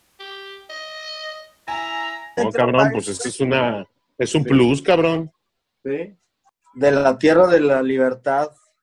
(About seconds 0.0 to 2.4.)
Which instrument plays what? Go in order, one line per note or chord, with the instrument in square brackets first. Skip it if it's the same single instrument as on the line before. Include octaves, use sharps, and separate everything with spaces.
[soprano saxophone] G4
D#5
[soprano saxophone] E4 [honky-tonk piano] G#5 [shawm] A#5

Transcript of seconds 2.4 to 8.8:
cabrón, pague, pues esto es una, es un plus, cabrón. Sí. de la tierra de la libertad